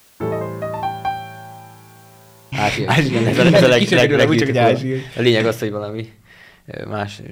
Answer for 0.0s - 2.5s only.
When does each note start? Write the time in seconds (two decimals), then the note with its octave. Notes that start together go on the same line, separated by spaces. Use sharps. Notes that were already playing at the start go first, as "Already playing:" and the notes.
0.20 A2 E3 G3 A4
0.32 D#5
0.41 C5
0.62 D#5
0.74 A5
0.83 G5
1.05 G5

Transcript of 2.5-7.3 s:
Ázsiai. Ázsiai. A, lényeg az, hogy valami más